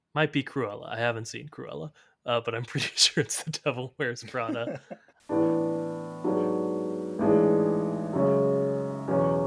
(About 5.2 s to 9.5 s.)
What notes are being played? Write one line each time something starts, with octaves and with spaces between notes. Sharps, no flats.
A2 E3 B3 D4
G#2 F#3 B3 D4
A1 G#2 E3 G#3 D4
F#2 C#3 G#3 C#4
E2 B2 F#3 C#4